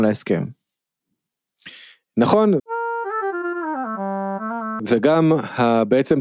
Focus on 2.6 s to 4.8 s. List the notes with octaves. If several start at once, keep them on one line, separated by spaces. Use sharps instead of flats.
A#4
G4
A4
G4
F4
F4
F4
D#4
C4
A3
G3
A3
A#3
A3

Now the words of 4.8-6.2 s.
וגם בעצם